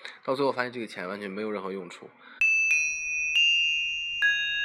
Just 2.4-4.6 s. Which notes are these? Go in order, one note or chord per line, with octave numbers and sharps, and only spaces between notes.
E7
D#7
F7
G#6